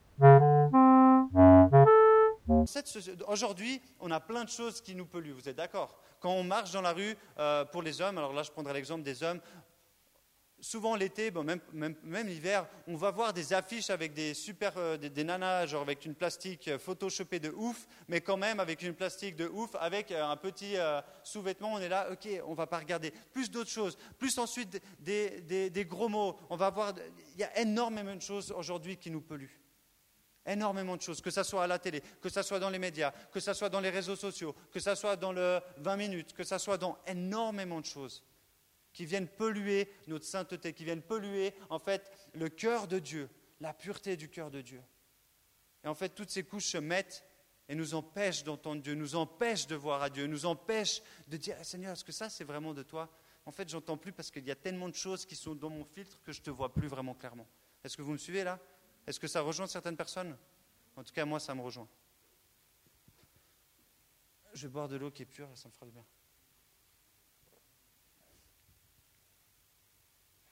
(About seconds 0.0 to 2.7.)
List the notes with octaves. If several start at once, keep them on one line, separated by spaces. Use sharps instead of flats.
C#3
D3
C4
F#2
C#3
A4
D#2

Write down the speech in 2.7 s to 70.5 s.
aujourd'hui, on a plein de choses qui nous polluent. Vous êtes d'accord? Quand on marche dans la rue, euh, pour les hommes, alors là, je prendrai l'exemple des hommes. Souvent l'été, même, même, l'hiver, on va voir des affiches avec des super, euh, des, nanas, genre avec une plastique euh, photoshopée de ouf, mais quand même avec une plastique de ouf, avec euh, un petit sous-vêtement, on est là, ok, on va pas regarder. Plus d'autres choses, plus ensuite des gros mots. On va voir, il y a énormément de choses aujourd'hui qui nous polluent. Énormément de choses, que ce soit à la télé, que ce soit dans les médias, que ce soit dans les réseaux sociaux, que ce soit dans le 20 minutes, que ce soit dans énormément de choses qui viennent polluer notre sainteté, qui viennent polluer en fait le cœur de Dieu, la pureté du cœur de Dieu. Et en fait, toutes ces couches se mettent et nous empêchent d'entendre Dieu, nous empêchent de voir à Dieu, nous empêchent de dire Eh, Seigneur, est-ce que ça c'est vraiment de toi? En fait, j'entends plus parce qu'il y a tellement de choses qui sont dans mon filtre que je ne te vois plus vraiment clairement. Est-ce que vous me suivez là? Est-ce que ça rejoint certaines personnes? En tout cas, moi, ça me rejoint. Je vais boire de l'eau qui est pure, ça me fera du bien.